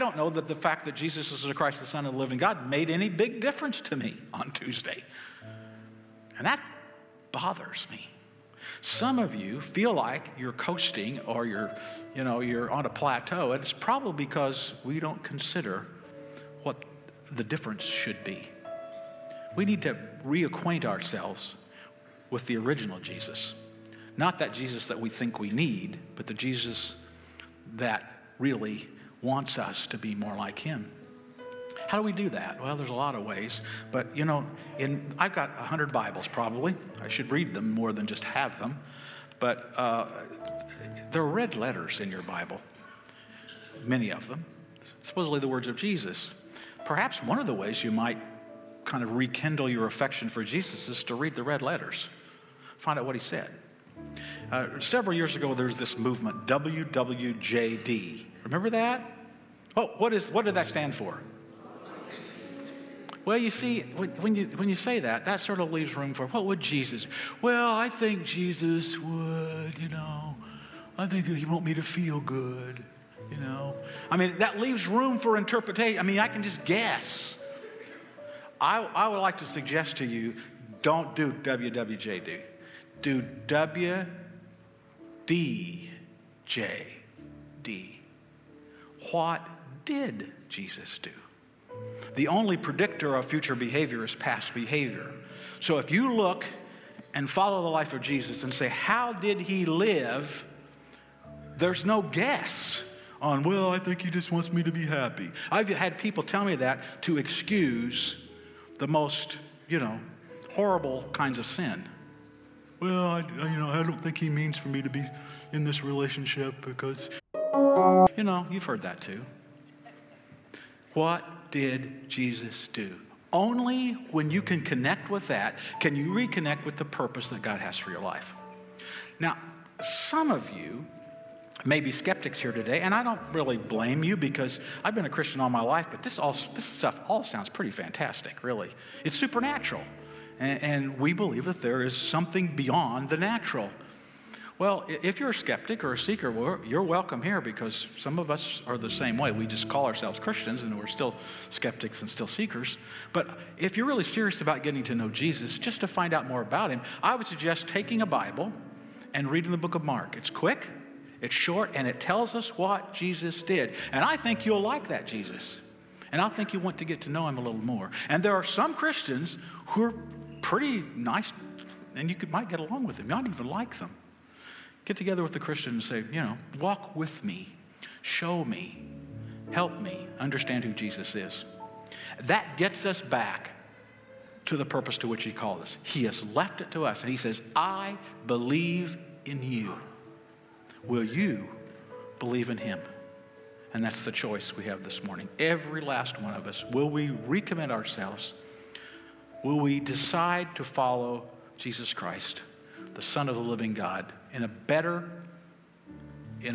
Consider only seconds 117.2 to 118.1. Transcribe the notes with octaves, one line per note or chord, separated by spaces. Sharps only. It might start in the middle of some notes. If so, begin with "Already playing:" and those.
D#5
C#4
F#3